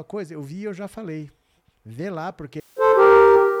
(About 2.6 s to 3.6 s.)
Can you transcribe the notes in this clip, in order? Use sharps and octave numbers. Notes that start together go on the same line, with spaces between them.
A4 C5
G4 A#4